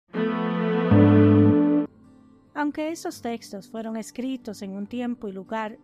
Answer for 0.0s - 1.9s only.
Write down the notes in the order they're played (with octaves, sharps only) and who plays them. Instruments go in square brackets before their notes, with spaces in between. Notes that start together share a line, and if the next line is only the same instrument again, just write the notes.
[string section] F3 A3 B3
[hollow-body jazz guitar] G#2 [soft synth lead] D4